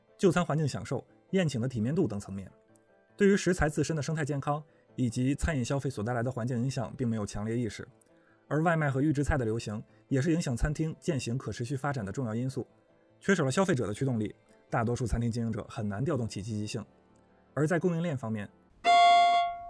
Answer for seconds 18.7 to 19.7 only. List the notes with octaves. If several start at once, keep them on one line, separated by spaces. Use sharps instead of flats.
F5 C#6